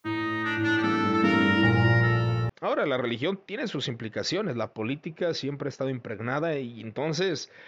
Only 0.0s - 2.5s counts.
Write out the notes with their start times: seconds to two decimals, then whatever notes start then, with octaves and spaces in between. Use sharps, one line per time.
0.05 A2 D#4
0.44 D4
0.57 A2
0.64 D4
0.78 G4
0.83 G2 A4
1.04 A2
1.13 A4
1.23 G2 A#4
1.43 A2
1.56 A2
1.63 A#1 A#2 A#4
2.03 A4